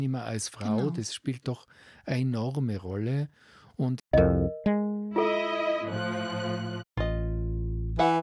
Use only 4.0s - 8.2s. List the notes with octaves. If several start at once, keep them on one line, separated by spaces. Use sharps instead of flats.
C2 F2 A#4 D#5
G#3
E4 F4 A4 D#5
A2 F3 F#6
A1 F4 D#5
E3 B4 E5 F#5